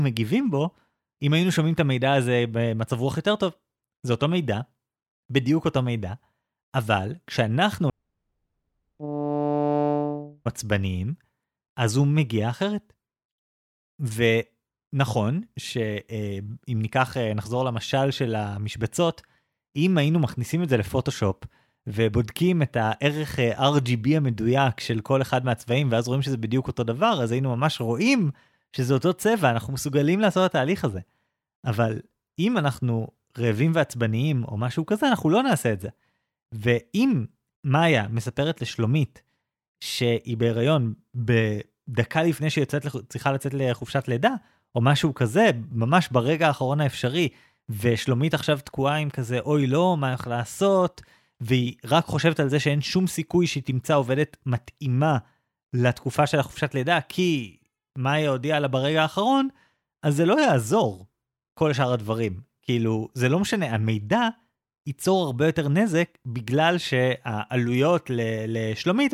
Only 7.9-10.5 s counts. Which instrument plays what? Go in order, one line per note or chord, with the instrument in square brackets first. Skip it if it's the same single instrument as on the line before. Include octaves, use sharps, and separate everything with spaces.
[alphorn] D3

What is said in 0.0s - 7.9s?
מגיבים בו אם היינו שומעים את המידע הזה במצב רוח יותר טוב. זה אותו מידע, בדיוק אותו מידע, אבל כשאנחנו